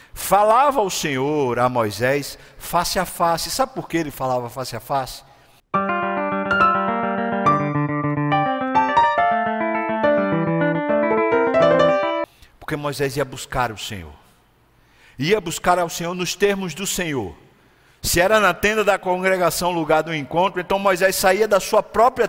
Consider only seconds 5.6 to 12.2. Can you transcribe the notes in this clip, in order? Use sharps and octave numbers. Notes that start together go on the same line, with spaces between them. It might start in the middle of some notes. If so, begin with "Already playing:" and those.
G3 D6
F4
G3
D4
G3
G3
F6
F4 E6
G3
A#3
G3
A#3
G3
D3 D6
D3
D3
D3
D3
D3
D5 G5
C4
C4
G4 A5
D5
A#5
D5
A4 F5
A3
A3
E4
A4
A3
D4 D5
G3
E3
E3
D4
D4
A3 D5
E4
A4
E4
C4 A#4
C4
E5
E3 D5
C4 C5
D5
G4
E4